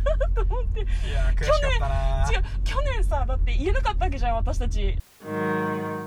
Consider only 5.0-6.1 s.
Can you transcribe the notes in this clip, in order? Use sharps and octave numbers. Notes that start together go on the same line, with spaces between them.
G#2 D#3 F#3